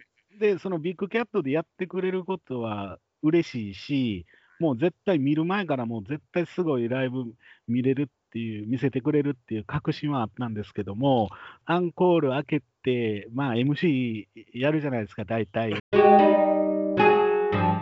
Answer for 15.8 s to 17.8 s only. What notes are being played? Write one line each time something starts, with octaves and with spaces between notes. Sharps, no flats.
G#3 F#4 G4
G3 D#4
F#3 G#4
G2 F3